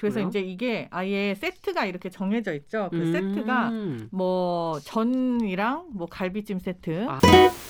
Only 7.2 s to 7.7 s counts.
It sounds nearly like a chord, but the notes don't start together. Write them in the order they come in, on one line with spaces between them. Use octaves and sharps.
B4 D#4 F#4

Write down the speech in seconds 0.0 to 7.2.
그래서 이제 이게 아예 세트가 이렇게 정해져 있죠. 그 음. 세트가 뭐 전이랑 뭐 갈비찜 세트 아.